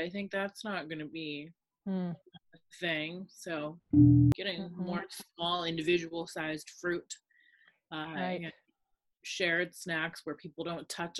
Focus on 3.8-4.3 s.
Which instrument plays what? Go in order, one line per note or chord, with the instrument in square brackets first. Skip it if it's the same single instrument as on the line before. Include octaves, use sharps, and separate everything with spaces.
[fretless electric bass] E2 B2 D4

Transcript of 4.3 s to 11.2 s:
getting Mhm. more small individual sized fruit uh, Right. shared snacks where people don't touch